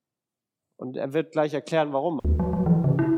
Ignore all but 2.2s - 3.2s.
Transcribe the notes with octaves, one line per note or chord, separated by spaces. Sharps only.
D#2
F#3
F#3
E3
C#3
E4